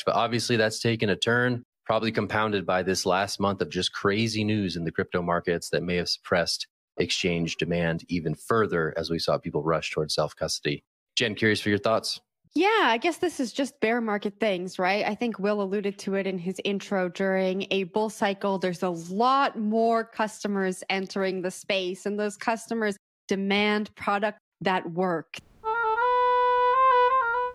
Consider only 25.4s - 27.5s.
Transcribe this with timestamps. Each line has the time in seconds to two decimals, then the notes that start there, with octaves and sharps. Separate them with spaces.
25.65 A4
25.74 A#4
25.83 A4
25.96 A#4
26.01 B4
26.74 C5
26.92 B4
27.10 C5
27.21 A#4
27.34 B4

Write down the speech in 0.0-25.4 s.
But obviously that's taken a turn, probably compounded by this last month of just crazy news in the crypto markets that may have suppressed exchange demand even further as we saw people rush towards self custody. Jen, curious for your thoughts. Yeah, I guess this is just bear market things, right? I think Will alluded to it in his intro during a bull cycle. There's a lot more customers entering the space and those customers demand product that work.